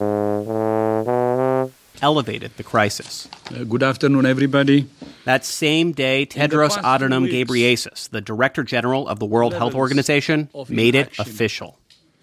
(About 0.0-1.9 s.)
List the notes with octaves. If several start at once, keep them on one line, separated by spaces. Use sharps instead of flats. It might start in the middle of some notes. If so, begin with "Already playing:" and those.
Already playing: G#2
A2
B2
C3